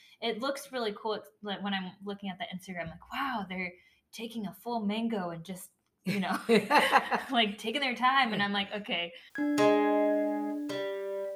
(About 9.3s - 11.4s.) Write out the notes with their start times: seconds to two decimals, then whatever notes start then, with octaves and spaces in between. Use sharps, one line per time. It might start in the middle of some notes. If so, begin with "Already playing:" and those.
9.35 D4 G#6
9.58 G#3
10.69 G3